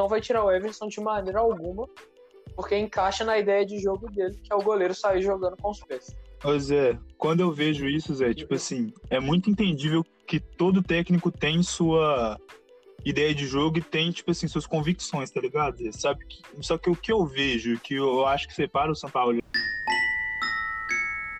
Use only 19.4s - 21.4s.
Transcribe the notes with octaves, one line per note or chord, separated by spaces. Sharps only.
A6 A#6
A5 B6 F#7
E6 A#6
G#6 C#7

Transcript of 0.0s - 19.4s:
não vai tirar o Everson de maneira alguma, porque encaixa na ideia de jogo dele, que é o goleiro sair jogando com os pés. Ô Zé, quando eu vejo isso, Zé, tipo assim, é muito entendível que todo técnico tem sua ideia de jogo e tem, tipo assim, suas convicções, tá ligado? Sabe só que o que eu vejo, que eu acho que separa o São Paulo,